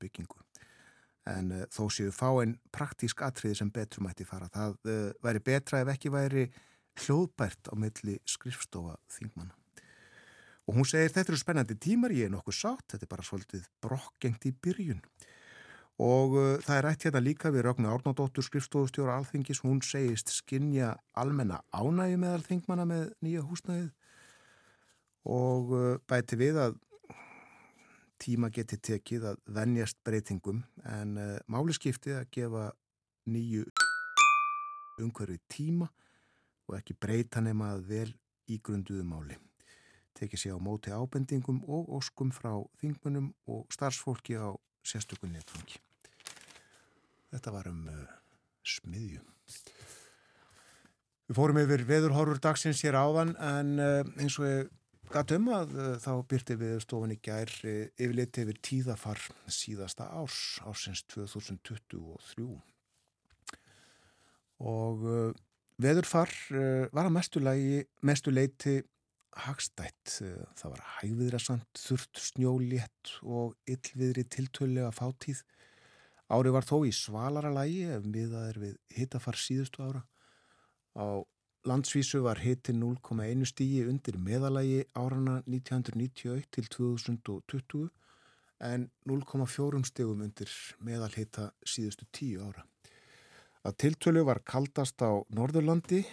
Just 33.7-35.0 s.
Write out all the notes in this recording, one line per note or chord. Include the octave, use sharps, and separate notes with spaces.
E6 F#6
D6 D7 D#7